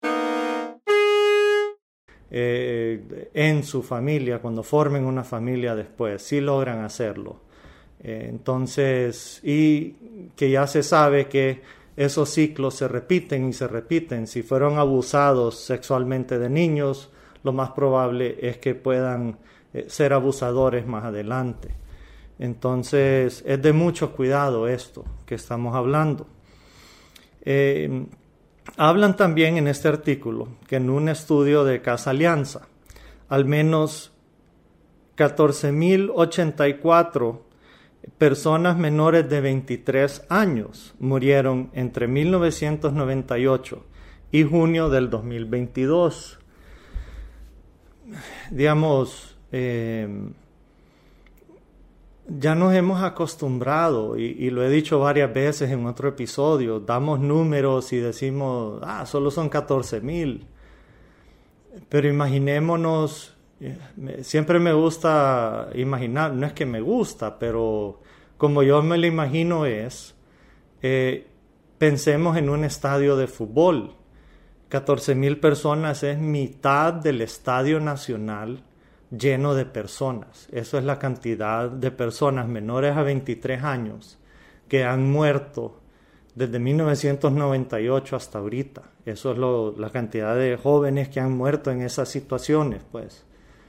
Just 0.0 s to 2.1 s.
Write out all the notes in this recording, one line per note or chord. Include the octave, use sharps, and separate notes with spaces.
A#3 B3 D#4
G#4